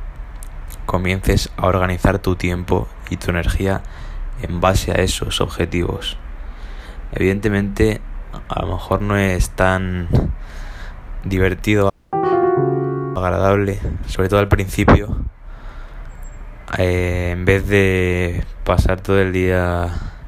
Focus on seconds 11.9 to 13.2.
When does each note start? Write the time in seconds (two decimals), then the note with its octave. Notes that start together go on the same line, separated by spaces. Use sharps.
12.13 E3 G4
12.23 F#4
12.32 F4
12.43 F#4
12.57 C#3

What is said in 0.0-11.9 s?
comiences a organizar tu tiempo y tu energía en base a esos objetivos. Evidentemente, a lo mejor no es tan divertido,